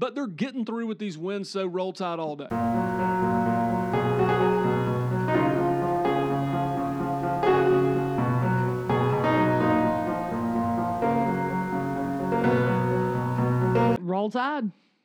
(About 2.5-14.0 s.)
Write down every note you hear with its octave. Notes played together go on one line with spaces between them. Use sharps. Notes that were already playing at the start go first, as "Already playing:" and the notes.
A#2
F#3
F#3
A#2
A#2
F#3
B2 G#4
F#3 F#4
G#4
F#3
B2
B2
F#3
D#4
C#3 F4
F3
F3
C#3 G#4
C#3
F3
C#3
F3
F3
G#4
C#3 F#4
C#3
F3
B2
F#3
F#3
B2 G#4
B2
D#4
F#3
A#2 D#4
F3
F3
A#2
A#2
F3
C#3 A#3
F#3
F#3
C#3
C#3
F#3
A#3
B2 B3
F#3
F#3
B2
B2
F#3
A#3